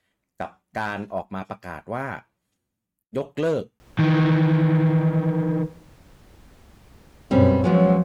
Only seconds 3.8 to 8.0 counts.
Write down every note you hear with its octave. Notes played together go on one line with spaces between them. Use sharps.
D#3 E3
F#2 B2 G3 C4 C#4
F3 F#3 G#3 B3 C#4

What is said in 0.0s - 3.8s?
กับการออกมาประกาศว่ายกเลิก